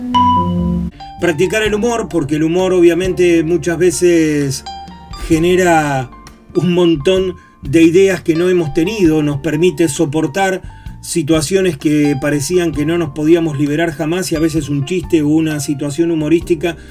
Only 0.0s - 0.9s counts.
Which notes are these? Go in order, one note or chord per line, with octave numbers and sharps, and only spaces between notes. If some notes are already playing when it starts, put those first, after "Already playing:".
Already playing: B3
F#2 B5
F3
D2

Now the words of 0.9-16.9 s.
Practicar el humor, porque el humor obviamente muchas veces genera un montón de ideas que no hemos tenido, nos permite soportar situaciones que parecían que no nos podíamos liberar jamás y a veces un chiste o una situación humorística